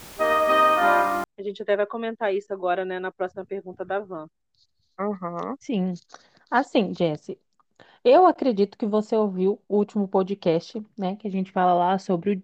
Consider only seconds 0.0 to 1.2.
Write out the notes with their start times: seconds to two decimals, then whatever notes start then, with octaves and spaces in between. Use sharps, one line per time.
0.18 A#3 D#4 G4 D#5
0.48 C4 D#4 G4 D#5
0.77 G3 D4 F4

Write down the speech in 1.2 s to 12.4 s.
A gente até vai comentar isso agora, né, na próxima pergunta da Van. Uhum. Sim. Assim, Jesse, eu acredito que você ouviu o último podcast, né? Que a gente fala lá sobre o